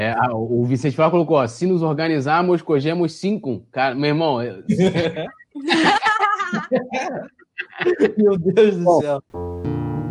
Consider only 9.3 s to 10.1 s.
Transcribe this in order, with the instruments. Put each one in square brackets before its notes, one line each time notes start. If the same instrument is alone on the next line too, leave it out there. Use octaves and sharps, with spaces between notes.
[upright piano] F2
[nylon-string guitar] A#2 [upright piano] D3
[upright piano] D#3